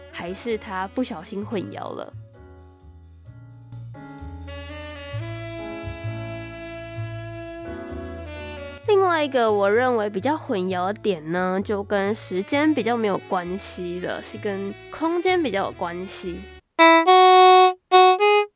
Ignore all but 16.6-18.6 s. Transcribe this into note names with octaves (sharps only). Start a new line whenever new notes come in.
E4
F#4
F#4
G#4